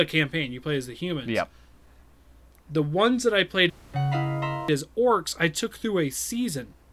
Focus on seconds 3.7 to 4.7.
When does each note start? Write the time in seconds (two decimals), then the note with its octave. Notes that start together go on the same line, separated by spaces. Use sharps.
3.93 C#3 F#5
4.12 E4 A#4 D#5 F5 B5
4.42 E5 A#5 C6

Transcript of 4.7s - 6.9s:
as orcs, I took through a season.